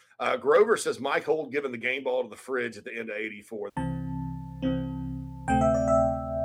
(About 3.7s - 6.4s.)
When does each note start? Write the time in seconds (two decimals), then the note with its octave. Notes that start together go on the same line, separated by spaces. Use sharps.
3.77 C2 C3 E3 C4 A5
4.62 C2 C3 E3 C4
5.47 D2 C3 A3 C4 G5
5.61 E5
5.74 D5
5.88 E5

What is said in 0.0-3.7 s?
Uh, Grover says Mike Hold giving the game ball to the fridge at the end of 84.